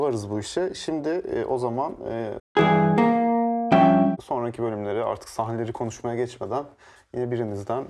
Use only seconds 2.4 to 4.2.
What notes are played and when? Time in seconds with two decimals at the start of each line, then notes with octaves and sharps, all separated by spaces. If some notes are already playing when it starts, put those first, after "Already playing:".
2.57 G2 E3 G#4
2.98 A#3
3.72 G2 F3 C#4 E5 G5